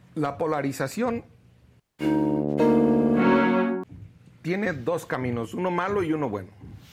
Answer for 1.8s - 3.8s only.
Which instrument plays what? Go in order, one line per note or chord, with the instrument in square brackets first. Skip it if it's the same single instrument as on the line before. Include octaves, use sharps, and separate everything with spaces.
[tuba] D2 [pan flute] D#4
[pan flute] A#3 [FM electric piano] D#4 A#4
[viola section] F#3 C#4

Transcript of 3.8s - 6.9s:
tiene dos caminos, uno malo y uno bueno.